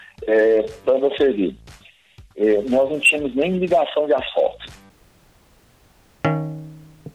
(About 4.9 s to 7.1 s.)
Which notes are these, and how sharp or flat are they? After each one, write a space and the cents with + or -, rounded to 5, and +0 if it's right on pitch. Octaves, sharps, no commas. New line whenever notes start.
D#3 +0 C#4 +0 F5 -45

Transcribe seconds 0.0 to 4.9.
é, para você ver, é, nós não tínhamos nem ligação de asfalto,